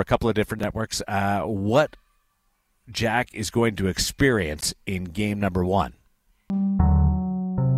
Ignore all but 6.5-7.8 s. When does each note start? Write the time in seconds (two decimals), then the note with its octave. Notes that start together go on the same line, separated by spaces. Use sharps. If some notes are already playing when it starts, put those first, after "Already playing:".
Already playing: G3
6.79 D#2 D3 F#3
7.58 C3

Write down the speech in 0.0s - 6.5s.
couple of different networks, uh, what Jack is going to experience in game number one.